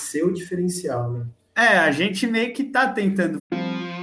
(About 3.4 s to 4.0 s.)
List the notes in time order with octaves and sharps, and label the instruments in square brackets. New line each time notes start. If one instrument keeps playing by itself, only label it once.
[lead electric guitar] F3 [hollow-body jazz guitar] G3 C4 F4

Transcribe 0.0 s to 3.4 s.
ser o diferencial, né? É, a gente meio que tá tentando